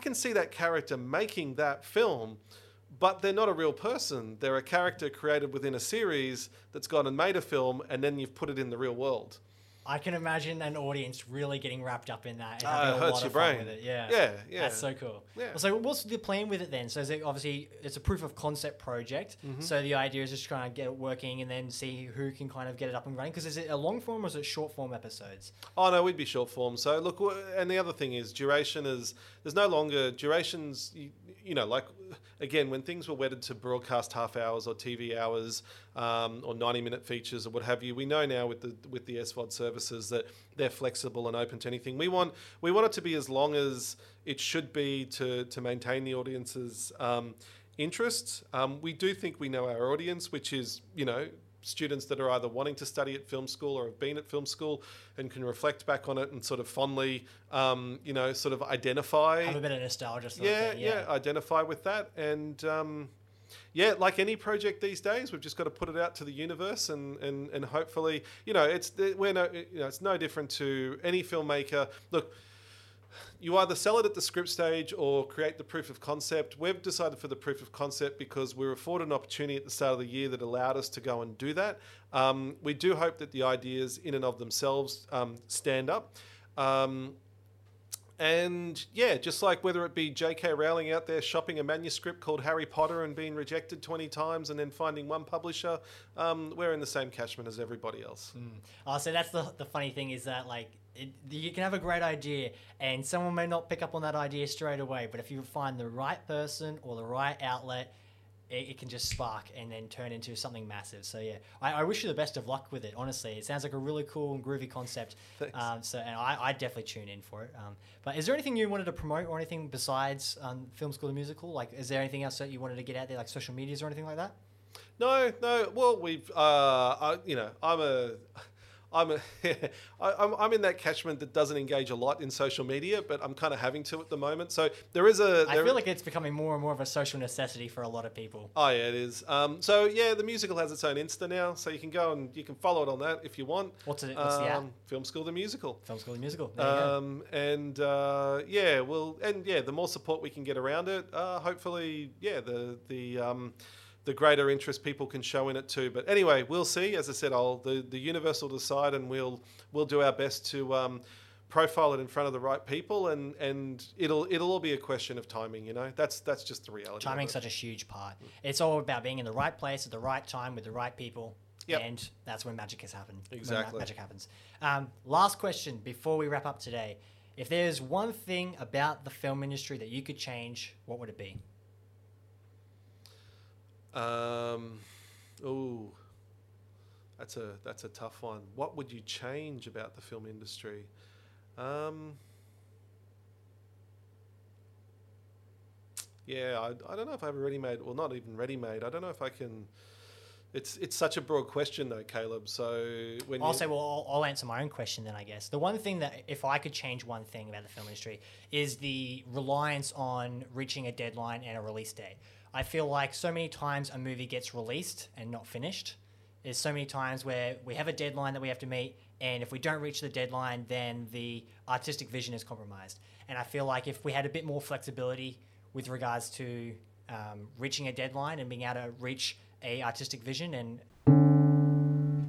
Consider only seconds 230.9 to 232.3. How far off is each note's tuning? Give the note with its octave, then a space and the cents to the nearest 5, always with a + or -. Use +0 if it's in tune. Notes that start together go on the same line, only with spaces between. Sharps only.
D3 +0 C#4 -35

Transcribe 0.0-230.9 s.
can see that character making that film. But they're not a real person. They're a character created within a series that's gone and made a film, and then you've put it in the real world. I can imagine an audience really getting wrapped up in that and having it a hurts lot your of fun brain. with it. Yeah, Yeah, yeah. That's so cool. Yeah. So, what's the plan with it then? So, is it obviously it's a proof of concept project. Mm-hmm. So the idea is just trying to get it working and then see who can kind of get it up and running. Because is it a long form or is it short form episodes? Oh no, we'd be short form. So look, and the other thing is duration is there's no longer durations. You, you know, like again, when things were wedded to broadcast half hours or TV hours um, or 90 minute features or what have you, we know now with the with the SVOD services that they're flexible and open to anything. We want we want it to be as long as it should be to to maintain the audience's um, interests. Um, we do think we know our audience, which is you know students that are either wanting to study at film school or have been at film school and can reflect back on it and sort of fondly, um, you know, sort of identify. Have been a bit of nostalgia. Yeah, thing. yeah, identify with that. And um, yeah, like any project these days, we've just got to put it out to the universe and, and, and hopefully, you know, it's we're no, you know, it's no different to any filmmaker. Look, you either sell it at the script stage or create the proof of concept. We've decided for the proof of concept because we were afforded an opportunity at the start of the year that allowed us to go and do that. Um, we do hope that the ideas in and of themselves um, stand up. Um, and yeah, just like whether it be J.K. Rowling out there shopping a manuscript called Harry Potter and being rejected 20 times and then finding one publisher, um, we're in the same catchment as everybody else. Oh, so that's the, the funny thing is that like it, you can have a great idea and someone may not pick up on that idea straight away, but if you find the right person or the right outlet, it, it can just spark and then turn into something massive. So yeah, I, I wish you the best of luck with it. Honestly, it sounds like a really cool and groovy concept. Um, so and I, I definitely tune in for it. Um, but is there anything you wanted to promote or anything besides um, Film School the Musical? Like, is there anything else that you wanted to get out there, like social medias or anything like that? No, no. Well, we've, uh, I, you know, I'm a, I'm a, I, I'm, I'm in that catchment that doesn't engage a lot in social media, but I'm kind of having to at the moment. So there is a. I feel like it's becoming more and more of a social necessity for a lot of people. Oh yeah, it is. Um, so yeah, the musical has its own Insta now, so you can go and you can follow it on that if you want. What's it- what's the app? Film School the Musical. Film School the Musical. There you go. Um, and uh, yeah, well, and yeah, the more support we can get around it, uh, hopefully, yeah, the the um, the greater interest people can show in it too. But anyway, we'll see. As I said, I'll the the universe will decide, and we'll we'll do our best to. Um, profile it in front of the right people and and it'll it'll all be a question of timing you know that's that's just the reality Timing's such a huge part. It's all about being in the right place at the right time with the right people. Yep. And that's when magic has happened. Exactly. magic happens. Um, last question before we wrap up today. If there's one thing about the film industry that you could change, what would it be? Um, oh, that's a that's a tough one. What would you change about the film industry? Um, yeah, I, I don't know if I have a ready-made. Well, not even ready-made. I don't know if I can. It's it's such a broad question though, Caleb. So when I'll you, say, well, I'll, I'll answer my own question then, I guess. The one thing that, if I could change one thing about the film industry, is the reliance on reaching a deadline and a release date. I feel like so many times a movie gets released and not finished. There's so many times where we have a deadline that we have to meet, and if we don't reach the deadline, then the artistic vision is compromised. And I feel like if we had a bit more flexibility with regards to um, reaching a deadline and being able to reach a artistic vision and